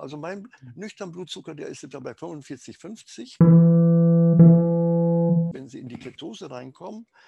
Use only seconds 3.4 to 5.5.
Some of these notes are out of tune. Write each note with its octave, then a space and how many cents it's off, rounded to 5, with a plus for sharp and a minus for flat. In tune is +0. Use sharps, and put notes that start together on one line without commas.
E3 +30
E3 +40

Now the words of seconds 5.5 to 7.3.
Wenn Sie in die Ketose reinkommen,